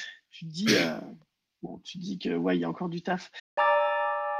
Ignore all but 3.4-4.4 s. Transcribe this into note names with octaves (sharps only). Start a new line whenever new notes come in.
D5 G#5 A#5 D6 E6 A6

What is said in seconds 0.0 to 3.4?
tu te dis. Bon, tu dis que ouais, il y a encore du taf.